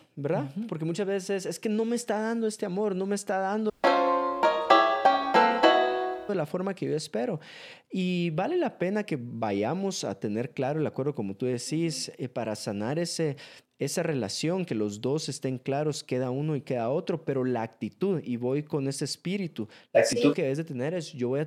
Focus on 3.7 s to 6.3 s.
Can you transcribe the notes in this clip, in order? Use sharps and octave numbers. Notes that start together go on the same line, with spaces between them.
C#4 F4 A4 A#4 C5
A#4 C#5 D#5
E4 G4 G#4 C#5
C#4 G5
A#3 C4 A4 B4
E4 F#4 B4 D#5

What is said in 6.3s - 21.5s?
de la forma que yo espero. Y vale la pena que vayamos a tener claro el acuerdo, como tú decís, eh, para sanar ese, esa relación, que los dos estén claros, queda uno y queda otro, pero la actitud, y voy con ese espíritu, la actitud que debes de tener es, yo voy a